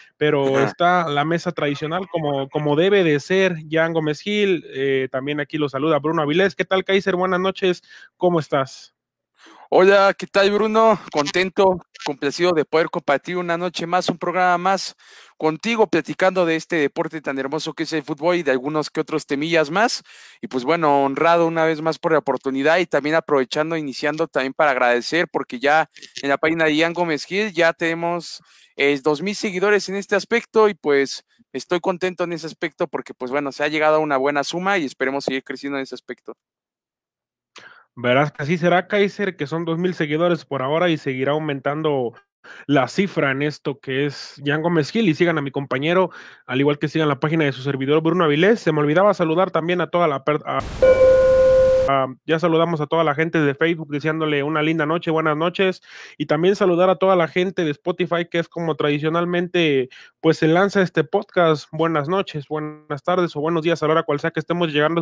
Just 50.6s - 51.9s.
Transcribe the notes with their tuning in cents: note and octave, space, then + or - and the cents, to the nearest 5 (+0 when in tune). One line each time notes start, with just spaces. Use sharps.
C5 -5